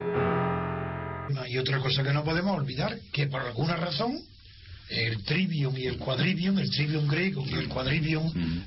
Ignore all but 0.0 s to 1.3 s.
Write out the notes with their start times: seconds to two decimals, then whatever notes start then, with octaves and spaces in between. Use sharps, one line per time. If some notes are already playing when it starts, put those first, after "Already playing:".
Already playing: F1 F2 C3 G#4
0.14 F1 F2 C3